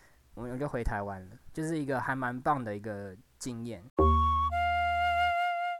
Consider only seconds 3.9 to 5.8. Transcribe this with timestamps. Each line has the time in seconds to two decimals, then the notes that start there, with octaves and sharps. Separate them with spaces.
3.99 D#2 C#6
4.51 F5